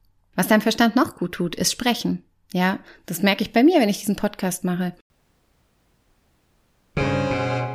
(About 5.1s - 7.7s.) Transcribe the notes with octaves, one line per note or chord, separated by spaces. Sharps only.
G2 C#3 C#4 G#4 C5
B2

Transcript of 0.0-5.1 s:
Was deinem Verstand noch gut tut, ist sprechen. Ja, das merke ich bei mir, wenn ich diesen Podcast mache.